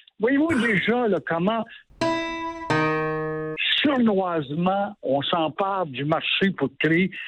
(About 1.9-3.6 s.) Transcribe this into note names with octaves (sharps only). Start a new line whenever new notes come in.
E4
D#3